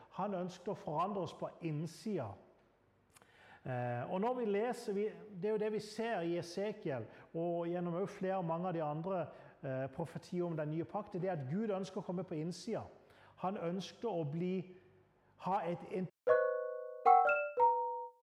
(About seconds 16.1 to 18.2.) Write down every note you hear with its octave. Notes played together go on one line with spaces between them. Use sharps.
B4 C5 D#5 C#6 F#6
A#4 F#5 G5 C#6 E6
D5 F6 E7
B4 A#5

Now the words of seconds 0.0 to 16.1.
Han ønsker å forandre oss på innsida. Eh, og når vi leser, Det er jo det vi ser i Esekiel og gjennom flere mange av de andre profetiene profetier om den nye pakt, det er at Gud ønsker å komme på innsida. Han ønsker å bli, ha et